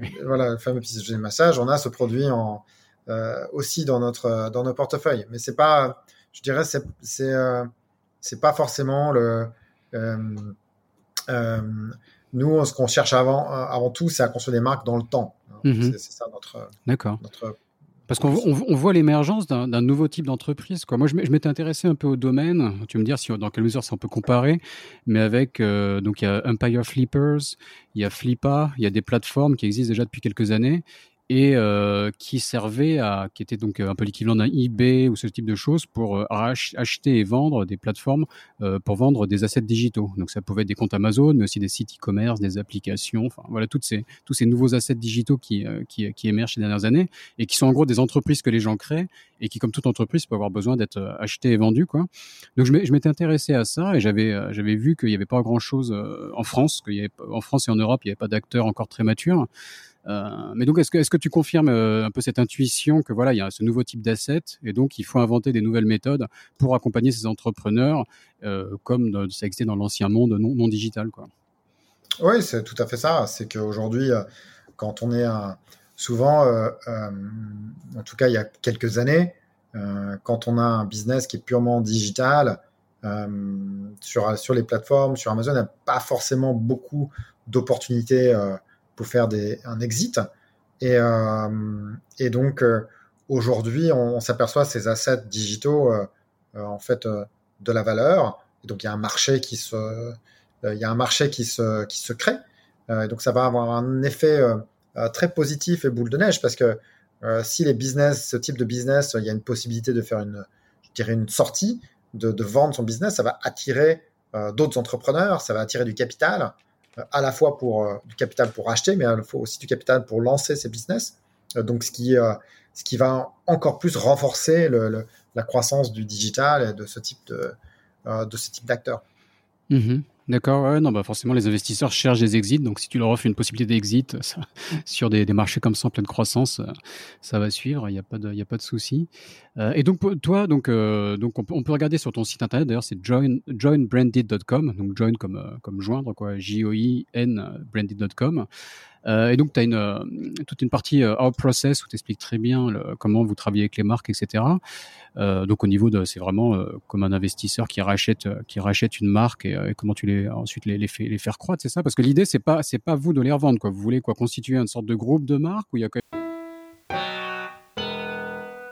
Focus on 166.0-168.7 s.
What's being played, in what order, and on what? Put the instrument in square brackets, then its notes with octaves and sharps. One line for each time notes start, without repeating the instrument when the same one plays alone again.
[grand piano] E4
[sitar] B2 F#3 [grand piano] G5
[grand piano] E1 F#7 [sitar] B3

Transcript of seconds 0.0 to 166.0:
Oui. Voilà, le fameux pistolet de massage. On a ce produit en aussi dans notre dans nos portefeuilles. Mais c'est pas, je dirais, c'est c'est c'est pas forcément le nous, ce qu'on cherche avant, avant tout, c'est à construire des marques dans le temps. Mmh. C'est ça notre. D'accord. Notre... Parce qu'on on voit l'émergence d'un nouveau type d'entreprise. Moi, je m'étais intéressé un peu au domaine. Tu me dire si dans quelle mesure ça on peut comparer, mais avec euh, donc il y a Empire Flippers, il y a Flippa, il y a des plateformes qui existent déjà depuis quelques années et euh, qui servait à, qui était donc un peu l'équivalent d'un eBay ou ce type de choses pour euh, acheter et vendre des plateformes euh, pour vendre des assets digitaux. Donc ça pouvait être des comptes Amazon, mais aussi des sites e-commerce, des applications, enfin voilà toutes ces tous ces nouveaux assets digitaux qui, qui qui émergent ces dernières années et qui sont en gros des entreprises que les gens créent et qui comme toute entreprise peut avoir besoin d'être achetées et vendues quoi. Donc je m'étais intéressé à ça et j'avais j'avais vu qu'il y avait pas grand chose en France, qu'il y avait en France et en Europe il y avait pas d'acteurs encore très matures. Euh, mais donc, est-ce que, tu confirmes euh, un peu cette intuition que voilà, il y a ce nouveau type d'asset et donc il faut inventer des nouvelles méthodes pour accompagner ces entrepreneurs, euh, comme ça existait dans l'ancien monde non, digital, quoi? Oui, c'est tout à fait ça. C'est qu'aujourd'hui, quand on est souvent, en tout cas il y a quelques années, quand on a un business qui est purement digital, sur, sur les plateformes, sur Amazon, il n'y a pas forcément beaucoup d'opportunités pour faire des, un exit. Et, euh, et donc, euh, aujourd'hui, on, s'aperçoit ces assets digitaux, euh, en fait, de la valeur. Et donc, il y a un marché qui se, il y a un marché qui se, qui se crée. et donc, ça va avoir un effet très positif et boule de neige parce que si les business, ce type de business, il y a une possibilité de faire une, je dirais une sortie, de, de vendre son business, ça va attirer d'autres entrepreneurs, ça va attirer du capital, à la fois pour euh, du capital pour acheter, mais il faut aussi du capital pour lancer ses business. Euh, donc, ce qui, euh, ce qui va encore plus renforcer le, la croissance du digital et de ce type de, de ce type d'acteurs. Mm-hmm. D'accord, ouais, non, bah forcément les investisseurs cherchent des exits, donc si tu leur offres une possibilité d'exit sur des, marchés comme ça en pleine croissance, ça va suivre, il n'y a pas de, il de souci. Euh, et donc toi, donc, euh, donc on, peut regarder sur ton site internet, d'ailleurs c'est join, joinbranded.com, donc join comme, euh, comme joindre quoi, J-O-I-N branded.com. Euh, et donc, tu as une, euh, toute une partie euh, Our Process où tu expliques très bien comment vous travaillez avec les marques, etc. Euh, donc, au niveau de, c'est vraiment comme un investisseur qui rachète, qui rachète une marque et, comment tu les ensuite les, les, faire croître, c'est ça? Parce que l'idée, c'est pas, c'est pas vous de les revendre, quoi. Vous voulez quoi constituer une sorte de groupe de marques où il y a quand